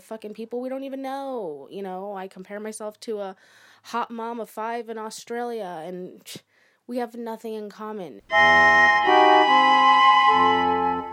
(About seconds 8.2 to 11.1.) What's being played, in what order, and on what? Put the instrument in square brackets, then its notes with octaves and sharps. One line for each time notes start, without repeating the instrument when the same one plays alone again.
[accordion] E2 E5 [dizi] G#5 [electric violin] C6 [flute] A#6
[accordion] D#4 F#4 G4 [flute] G5 [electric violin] B5
[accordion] C4 [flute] C6
[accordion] F2 A4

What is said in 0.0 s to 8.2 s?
fucking people we don't even know. You know, I compare myself to a hot mom of five in Australia and we have nothing in common.